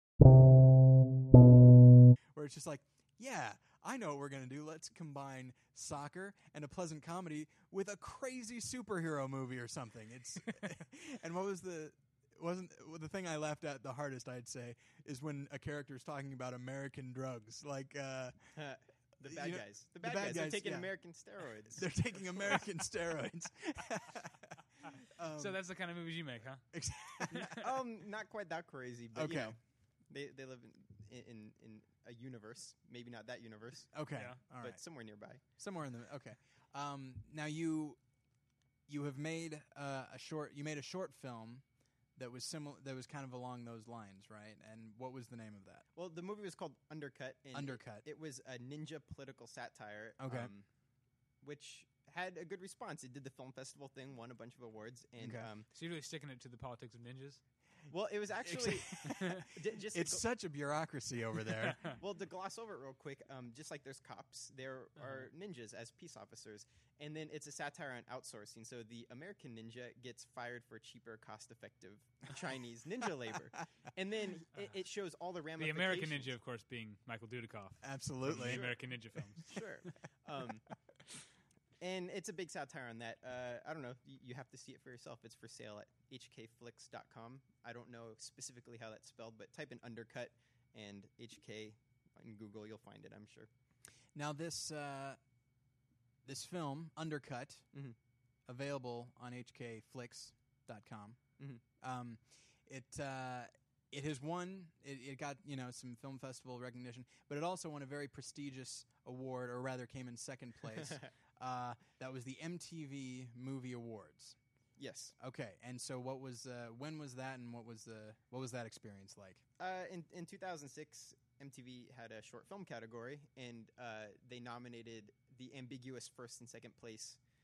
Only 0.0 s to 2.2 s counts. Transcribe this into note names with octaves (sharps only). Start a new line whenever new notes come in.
C#3
C3
B2